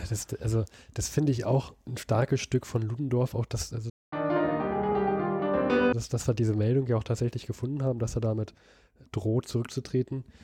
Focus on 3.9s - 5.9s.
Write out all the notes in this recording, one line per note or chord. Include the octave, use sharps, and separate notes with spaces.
D#3 D4
D#3 F4
D#4
D#2
C2 G4
G#4
C2
G#4
C2 G4
D#3 G4
G3 F4
G3 D4
D#2 C4
G3 B3